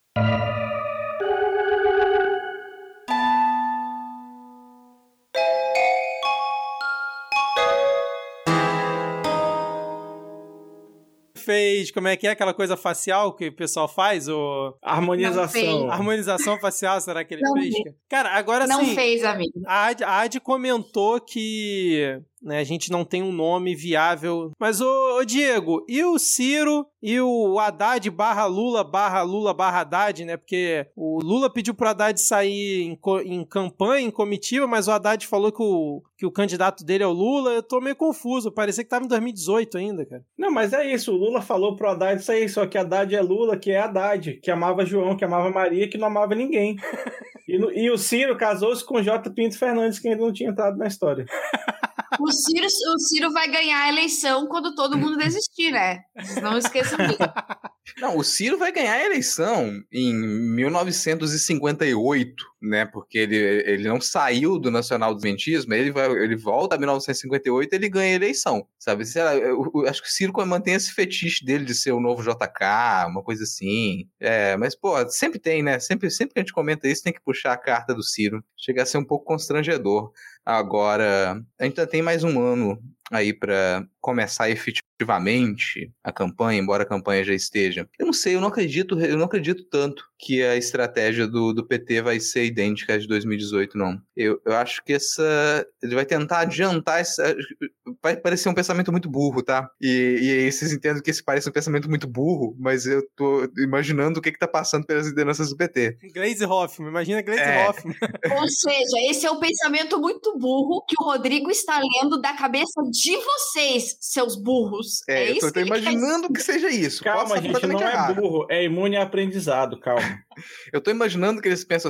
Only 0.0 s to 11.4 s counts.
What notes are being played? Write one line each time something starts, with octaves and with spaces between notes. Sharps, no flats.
A2 D5 D#5 F5 B5 F6
D5 D#5
G4 G#4 F#5
B3 A5
C5 E5 G#5
F5 F#5 C#7 D#7
G#5 C#6
F6
G#5 C#6
B4 C#5 E5 D#6 C7
E3 G#3 C4
D#4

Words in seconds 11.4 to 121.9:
fez, como é que é aquela coisa facial que o pessoal faz? O... Harmonização. Harmonização facial, será que ele não fez? Fez. Cara, agora sim. Não fez, amigo. A Ad, a Ad comentou que né? A gente não tem um nome viável. Mas, ô, ô, Diego, e o Ciro e o Haddad barra Lula barra Lula barra Haddad, né? Porque o Lula pediu pro Haddad sair em, em campanha, em comitiva, mas o Haddad falou que o, que o candidato dele é o Lula. Eu tô meio confuso. Parecia que tava em 2018 ainda, cara. Não, mas é isso. O Lula falou pro Haddad sair, só que Haddad é Lula, que é Haddad, que amava João, que amava Maria, que não amava ninguém. e, e o Ciro casou-se com J. Pinto Fernandes, que ainda não tinha entrado na história. O Ciro, o Ciro vai ganhar a eleição quando todo mundo desistir, né? Não esqueçam disso. Não, o Ciro vai ganhar a eleição em 1958, né? Porque ele, ele não saiu do nacional desmentismo, ele, vai, ele volta a 1958 e ele ganha a eleição, sabe? Lá, eu, eu, acho que o Ciro mantém esse fetiche dele de ser o novo JK, uma coisa assim. É, mas, pô, sempre tem, né? Sempre, sempre que a gente comenta isso, tem que puxar a carta do Ciro. Chega a ser um pouco constrangedor. Agora, ainda tem mais um ano aí para começar efetivamente efetivamente a campanha, embora a campanha já esteja. Eu não sei, eu não acredito, eu não acredito tanto que a estratégia do, do PT vai ser idêntica à de 2018, não. Eu, eu acho que essa. Ele vai tentar adiantar essa. Vai parecer um pensamento muito burro, tá? E, e aí vocês entendem que esse parece um pensamento muito burro, mas eu tô imaginando o que que tá passando pelas lideranças do PT. Glaze Hoffman, imagina Glaze É. Hoffman. Ou seja, esse é um pensamento muito burro que o Rodrigo está lendo da cabeça de vocês, seus burros. É, É, eu tô, tô imaginando que seja isso. Posso Calma, estar gente, não é burro, é imune a aprendizado, calma. Eu tô imaginando que eles pensam